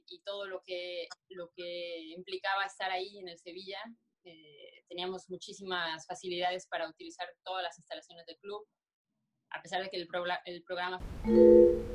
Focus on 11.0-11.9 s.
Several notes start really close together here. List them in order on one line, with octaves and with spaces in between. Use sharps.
A3 A#4 F4 G#4 B4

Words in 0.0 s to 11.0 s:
y, todo lo que, lo que implicaba estar ahí en el Sevilla. Eh, teníamos muchísimas facilidades para utilizar todas las instalaciones del club, a pesar de que el, programa